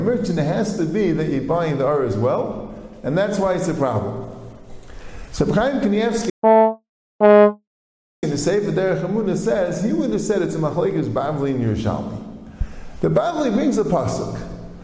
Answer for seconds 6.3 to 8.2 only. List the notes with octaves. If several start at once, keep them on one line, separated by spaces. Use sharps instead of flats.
A3
G#3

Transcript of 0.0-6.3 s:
merchant, it has to be that you're buying the art as well, and that's why it's a problem. So Chaim Kanievsky